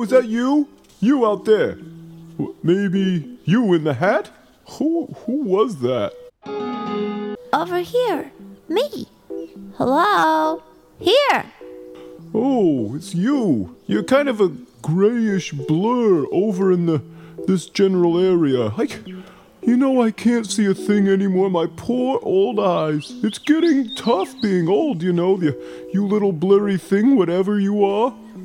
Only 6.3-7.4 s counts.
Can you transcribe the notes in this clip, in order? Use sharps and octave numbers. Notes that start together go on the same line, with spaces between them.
C#4 G#4
B3
A3
G#3 B3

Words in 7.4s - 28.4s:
Over here. Me. Hello? Here. Oh, it's you. You're kind of a grayish blur over in the this general area. I, you know, I can't see a thing anymore. My poor old eyes. It's getting tough being old. You know, you you little blurry thing, whatever you are.